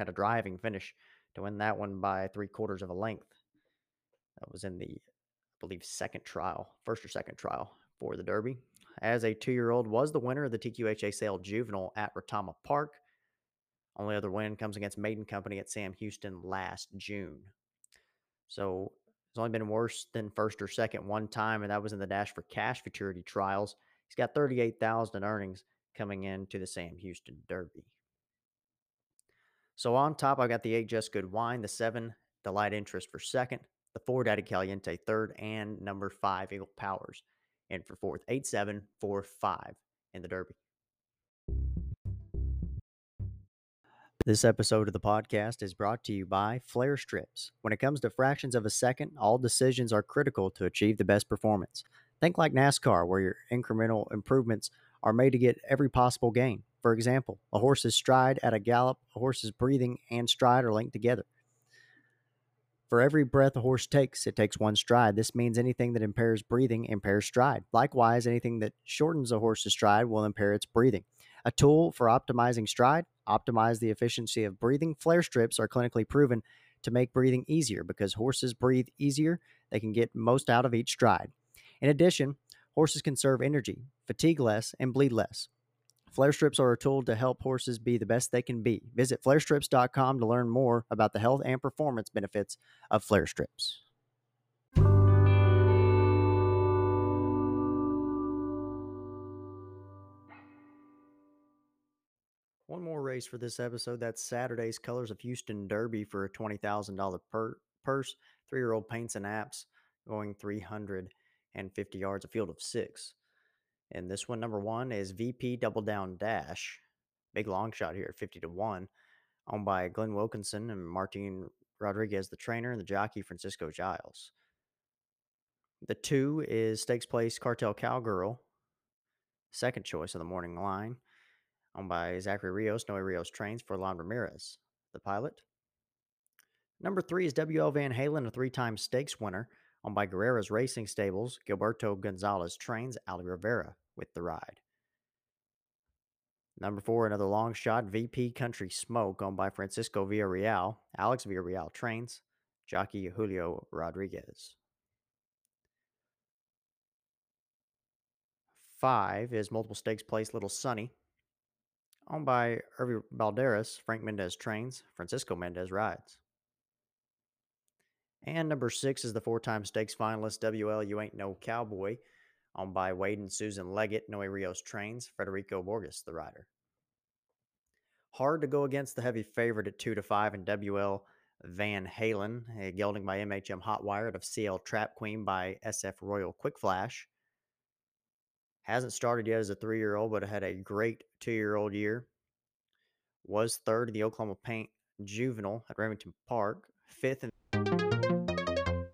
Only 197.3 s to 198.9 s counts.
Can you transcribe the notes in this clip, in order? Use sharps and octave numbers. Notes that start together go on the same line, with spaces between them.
G#2 G4
G4
F3
G#4
A#2 A#4
C5
F3
F2 D#5
C#5
F2 D#5
C#5
F2 C5